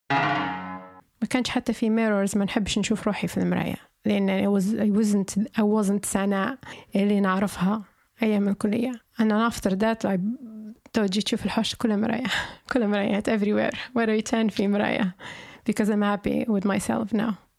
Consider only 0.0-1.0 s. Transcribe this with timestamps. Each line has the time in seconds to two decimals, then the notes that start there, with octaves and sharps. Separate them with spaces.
0.10 C#3
0.16 E2
0.23 G#2
0.29 G2
0.35 F#2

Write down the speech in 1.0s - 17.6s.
ما كانش حتى في mirrors ما نحبش نشوف روحي في المراية لأن I, was, I wasn't I wasn't سناء اللي نعرفها أيام الكلية أنا after that I توجي تشوف الحوش كلها مراية كلها مرايات everywhere where I turn في مراية because I'm happy with myself now